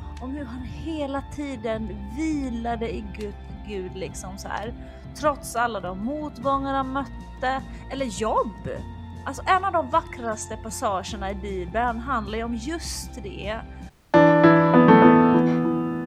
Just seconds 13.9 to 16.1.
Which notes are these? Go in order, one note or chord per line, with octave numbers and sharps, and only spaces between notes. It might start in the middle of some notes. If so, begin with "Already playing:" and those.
E3 D4
E3 E4
E3 B3
A3
E3 B3
E3
E3